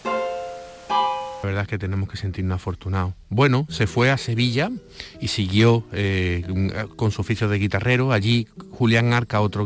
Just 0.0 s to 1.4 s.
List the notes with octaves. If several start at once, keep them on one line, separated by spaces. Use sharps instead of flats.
A4 C5 F5
C5 G#5 B5 D6